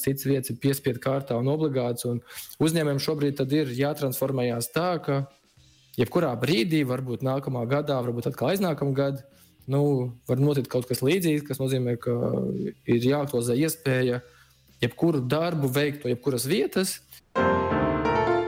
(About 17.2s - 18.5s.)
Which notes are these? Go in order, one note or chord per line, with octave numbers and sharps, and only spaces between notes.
F2 C3 G3 A#3 C5
D2 C3 D#3 A3
A#2 A3 A#4
A4
F4